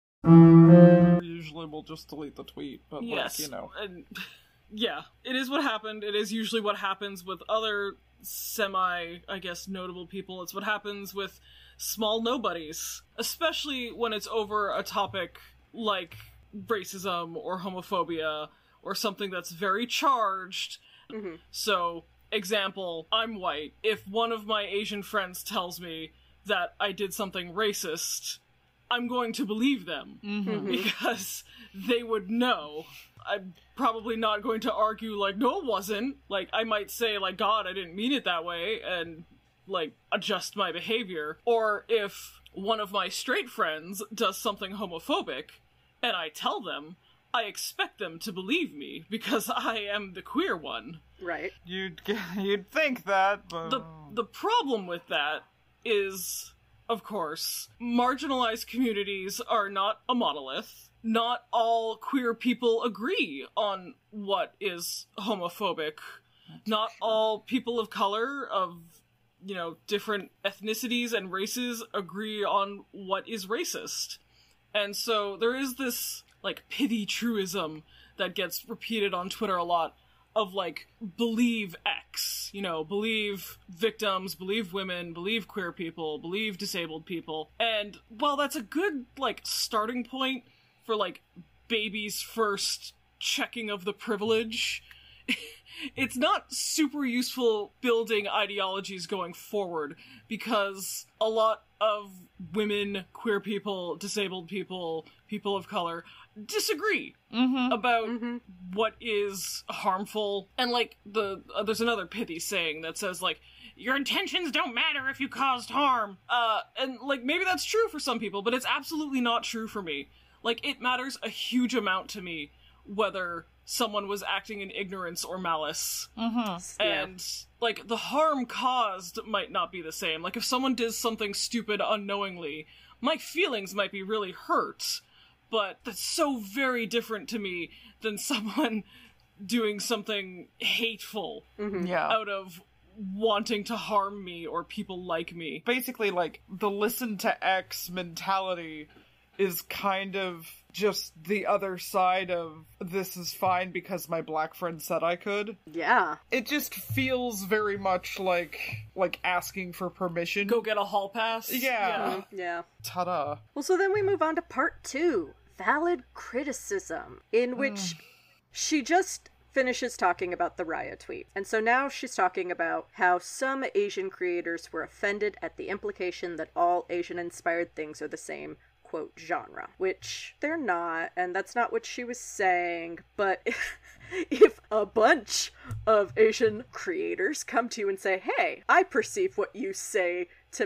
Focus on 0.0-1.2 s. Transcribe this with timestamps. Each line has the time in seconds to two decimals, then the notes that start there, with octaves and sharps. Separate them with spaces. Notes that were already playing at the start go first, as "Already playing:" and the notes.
0.25 E3
0.64 F3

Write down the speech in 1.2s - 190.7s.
Usually, we'll just delete the tweet. But Yes, like, you know, and yeah, it is what happened. It is usually what happens with other semi, I guess, notable people. It's what happens with small nobodies, especially when it's over a topic like racism or homophobia or something that's very charged. Mm-hmm. So, example, I'm white. If one of my Asian friends tells me that I did something racist, I'm going to believe them mm-hmm. because they would know. I'm probably not going to argue like, no, it wasn't. Like, I might say like, God, I didn't mean it that way, and like adjust my behavior. Or if one of my straight friends does something homophobic, and I tell them, I expect them to believe me because I am the queer one. Right. you'd you'd think that, but The the problem with that is of course, marginalized communities are not a monolith. Not all queer people agree on what is homophobic. not all people of color of you know different ethnicities and races agree on what is racist. And so there is this like pithy truism that gets repeated on Twitter a lot of like believe X, you know, believe victims, believe women, believe queer people, believe disabled people. And while that's a good like starting point for like baby's first checking of the privilege, it's not super useful building ideologies going forward because a lot of women, queer people, disabled people, people of color disagree about what is harmful. And like the uh, there's another pithy saying that says like your intentions don't matter if you caused harm. Uh and like maybe that's true for some people, but it's absolutely not true for me. Like it matters a huge amount to me whether someone was acting in ignorance or malice. Mm-hmm. Yeah. And like the harm caused might not be the same. Like if someone did something stupid unknowingly, my feelings might be really hurt, but that's so very different to me than someone doing something hateful mm-hmm. Yeah. out of wanting to harm me or people like me. Basically, like, the listen to X mentality is kind of just the other side of this is fine because my black friend said I could. Yeah. It just feels very much like like asking for permission. Go get a hall pass. Yeah. Yeah. Ta-da. Well, so then we move on to part two valid criticism, in which mm. she just finishes talking about the Raya tweet. And so now she's talking about how some Asian creators were offended at the implication that all Asian inspired things are the same. Quote genre, which they're not, and that's not what she was saying. But if a bunch of Asian creators come to you and say, Hey, I perceive what you say to